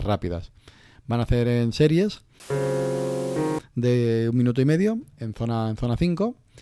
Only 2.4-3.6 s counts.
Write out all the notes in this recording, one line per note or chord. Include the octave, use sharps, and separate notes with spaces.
C#3 F#3 C4 F4 C5
D#3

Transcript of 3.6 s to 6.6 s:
de un minuto y medio en zona, en zona 5